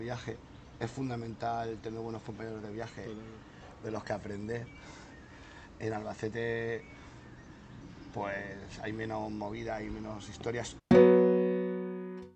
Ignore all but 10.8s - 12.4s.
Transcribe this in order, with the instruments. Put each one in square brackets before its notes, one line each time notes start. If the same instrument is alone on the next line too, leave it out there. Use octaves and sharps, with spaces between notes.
[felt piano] F#3 B3